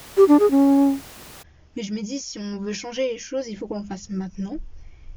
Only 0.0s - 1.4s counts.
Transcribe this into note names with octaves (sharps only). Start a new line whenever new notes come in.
G4
D4
G#4
C#4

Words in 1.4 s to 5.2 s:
Mais je me dis, si on veut changer les choses, il faut qu'on le fasse maintenant.